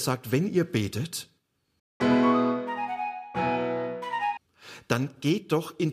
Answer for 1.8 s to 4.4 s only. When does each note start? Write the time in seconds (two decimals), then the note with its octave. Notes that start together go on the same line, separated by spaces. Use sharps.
2.00 B2 G#3 B3 E4
2.11 B5
2.22 C#6
2.34 D#6
2.67 A#5
2.77 G#5
2.88 F#5
2.98 G#5
3.34 B2 F#3 B3 E4 G#5
4.02 B5
4.12 A#5
4.21 G#5